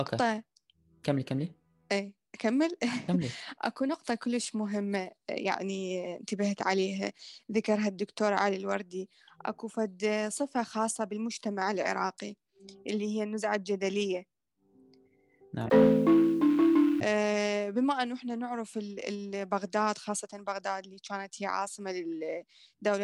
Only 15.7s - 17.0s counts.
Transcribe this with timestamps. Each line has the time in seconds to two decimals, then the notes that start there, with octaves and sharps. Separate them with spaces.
15.71 E3 A3 C4 A4 C5
16.07 E4
16.41 D4
16.59 E4
16.76 D4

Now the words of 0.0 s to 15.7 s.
نقطة. كملي كملي. إيه. أكمل؟ أكو نقطة كلش مهمة يعني انتبهت عليها. ذكرها الدكتور علي الوردي. أكو فد صفة خاصة بالمجتمع العراقي اللي هي النزعة الجدلية. نعم.